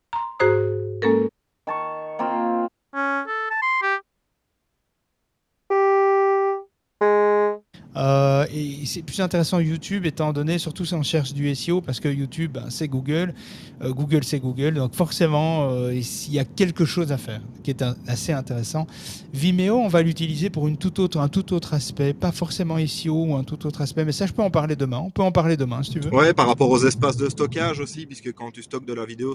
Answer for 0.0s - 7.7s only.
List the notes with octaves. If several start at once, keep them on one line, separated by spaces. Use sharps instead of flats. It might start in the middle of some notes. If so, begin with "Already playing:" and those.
A#5 C6
G#2 F#4 G#4 C5 A#5 D#6
G#3 A#3 C#4 A4 A#4
D#3 A5 C#6
A#3 C4 F4
C#4
A4
A5
C6
G4
G4
G#3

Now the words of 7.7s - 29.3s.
Euh, et c'est plus intéressant YouTube étant donné, surtout si on cherche du SEO, parce que YouTube, ben, c'est Google, euh, Google, c'est Google, donc forcément, euh, il y a quelque chose à faire qui est assez intéressant. Vimeo, on va l'utiliser pour une tout autre, un tout autre aspect, pas forcément SEO ou un tout autre aspect, mais ça, je peux en parler demain. On peut en parler demain, si tu veux. Ouais, par rapport aux espaces de stockage aussi, puisque quand tu stockes de la vidéo